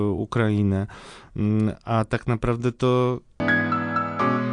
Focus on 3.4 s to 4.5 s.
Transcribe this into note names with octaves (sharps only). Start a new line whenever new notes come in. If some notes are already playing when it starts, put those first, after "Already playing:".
Already playing: G#2 E3 B3 D4
G#6
E6
E6
B2 G#3 C#4 D6